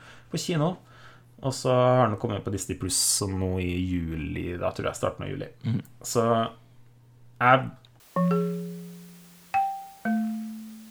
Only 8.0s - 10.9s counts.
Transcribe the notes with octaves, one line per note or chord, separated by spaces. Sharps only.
F3
G#4
G5
A3